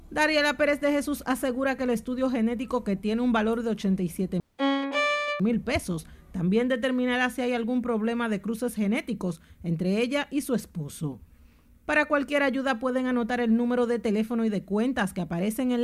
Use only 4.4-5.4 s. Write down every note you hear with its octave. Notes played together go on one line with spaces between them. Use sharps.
C#4
D5